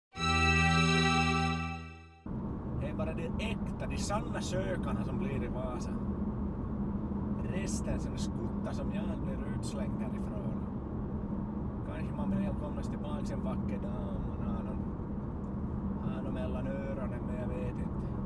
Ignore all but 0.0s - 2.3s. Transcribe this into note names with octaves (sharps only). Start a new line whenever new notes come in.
E2 G4 E6